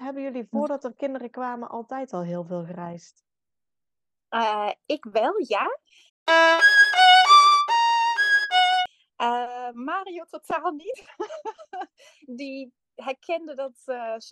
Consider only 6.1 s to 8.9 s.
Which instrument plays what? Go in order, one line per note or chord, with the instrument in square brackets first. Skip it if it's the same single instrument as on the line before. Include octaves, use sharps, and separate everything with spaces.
[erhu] E4
G#6
F#5
D6
A#5
G#6
F#5